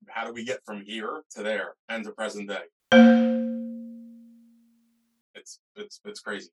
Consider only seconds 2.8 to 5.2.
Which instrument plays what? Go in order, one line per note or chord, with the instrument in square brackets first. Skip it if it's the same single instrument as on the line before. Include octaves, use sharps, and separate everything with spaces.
[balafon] A#3 C5